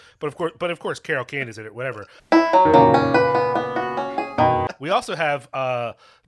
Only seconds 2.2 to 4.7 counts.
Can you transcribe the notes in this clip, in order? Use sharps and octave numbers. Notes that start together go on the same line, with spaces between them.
E4
F#3
D#3
A#2 C#3 F#3
C#4
B4
B3
B3
F#4
C#4
G#4
B2 D#3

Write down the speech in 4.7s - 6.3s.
We also have uh